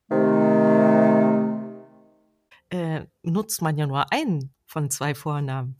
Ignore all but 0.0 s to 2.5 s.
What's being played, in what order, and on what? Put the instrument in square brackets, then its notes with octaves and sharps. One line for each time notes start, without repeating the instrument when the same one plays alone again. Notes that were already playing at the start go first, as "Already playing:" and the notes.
[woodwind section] C3 D#3 A3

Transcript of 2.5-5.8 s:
äh, nutzt man ja nur einen von zwei Vornamen.